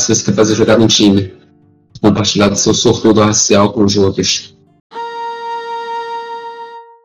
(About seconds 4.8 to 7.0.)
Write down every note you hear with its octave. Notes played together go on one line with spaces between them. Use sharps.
A#4 A#5